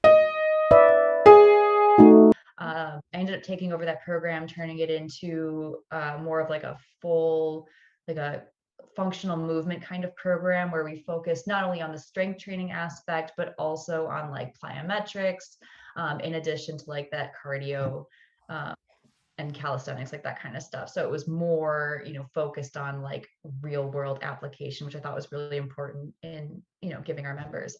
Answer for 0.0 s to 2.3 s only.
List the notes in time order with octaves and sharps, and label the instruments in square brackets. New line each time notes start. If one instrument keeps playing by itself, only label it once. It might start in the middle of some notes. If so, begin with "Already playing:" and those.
[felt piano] D#5
[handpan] B4 D5 E5
[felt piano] G#4
[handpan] A3 D#4 F#4